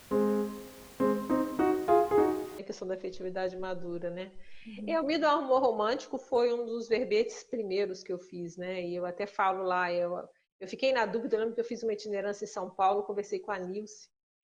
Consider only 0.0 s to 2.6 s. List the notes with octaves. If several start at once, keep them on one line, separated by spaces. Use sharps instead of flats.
G#3 C4
G#3 C4
C4 D#4
D#4 F#4
F4 G#4
G#4
D#4 F#4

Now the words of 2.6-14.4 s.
a questão da afetividade madura, né? Uhum. E o Mido ao Amor Romântico foi um dos verbetes primeiros que eu fiz, né? E eu até falo lá, eu, eu fiquei na dúvida, eu lembro que eu fiz uma itinerância em São Paulo, conversei com a Nilce.